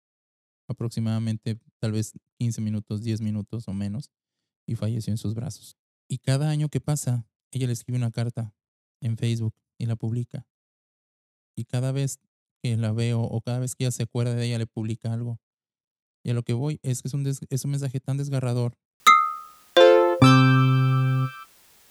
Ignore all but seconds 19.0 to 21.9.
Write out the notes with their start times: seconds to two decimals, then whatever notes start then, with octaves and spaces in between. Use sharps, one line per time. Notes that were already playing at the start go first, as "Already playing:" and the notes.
19.07 D#6 E6 C7
19.77 F4 A4 C5
20.22 C3 D6 E6 G6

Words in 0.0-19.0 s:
aproximadamente tal vez 15 minutos, 10 minutos o menos, y falleció en sus brazos. Y cada año que pasa, ella le escribe una carta en Facebook y la publica. Y cada vez que la veo o cada vez que ella se acuerda de ella, le publica algo. Y a lo que voy es que es un, es mensaje tan desgarrador,